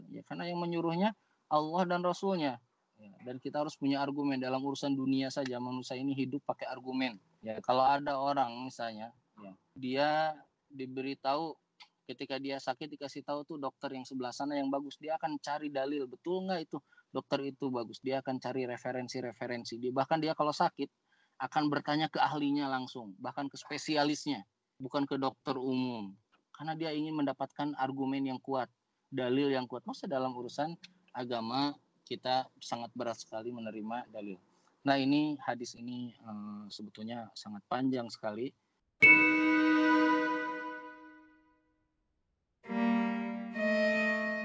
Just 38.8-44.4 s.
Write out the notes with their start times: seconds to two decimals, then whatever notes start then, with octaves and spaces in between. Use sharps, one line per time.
39.02 D#4 B4 C#7 E7
42.66 G3 A#3
43.54 A3 D#5